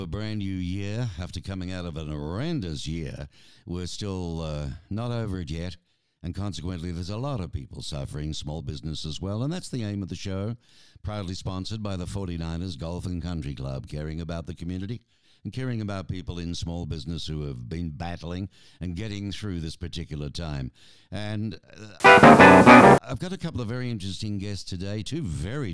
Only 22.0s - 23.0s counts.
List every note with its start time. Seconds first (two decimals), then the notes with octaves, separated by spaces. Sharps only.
22.04 G4 B4 E5 F5
22.23 D#2 D3 G#3 A#3 C4
22.39 F#2 C3 D4 B4 G#5 A5
22.66 B2 B3 C#4 D4 D#5 G5
22.83 C#2 G3 A#3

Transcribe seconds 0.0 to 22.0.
a brand new year after coming out of an horrendous year. We're still uh, not over it yet. And consequently, there's a lot of people suffering, small business as well. And that's the aim of the show. Proudly sponsored by the 49ers Golf and Country Club, caring about the community and caring about people in small business who have been battling and getting through this particular time. And uh,